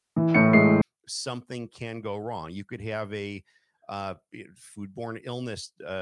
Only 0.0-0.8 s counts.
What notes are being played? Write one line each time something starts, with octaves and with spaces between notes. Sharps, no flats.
E3
A2 C#7
G#3 C7